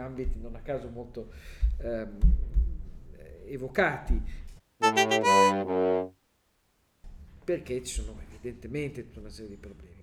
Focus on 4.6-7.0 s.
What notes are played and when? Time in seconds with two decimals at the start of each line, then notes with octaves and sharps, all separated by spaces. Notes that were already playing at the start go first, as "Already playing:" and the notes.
4.83 A2 A4
4.97 G4
5.10 G4
5.24 G2 B4
5.64 F#2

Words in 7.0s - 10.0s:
perché ci sono evidentemente tutta una serie di problemi.